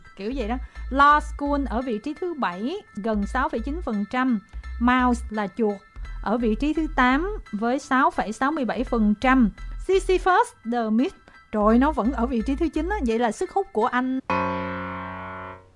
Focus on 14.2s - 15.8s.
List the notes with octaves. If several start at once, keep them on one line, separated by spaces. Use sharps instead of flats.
F#2 C5 A5 B5 C#6 D#7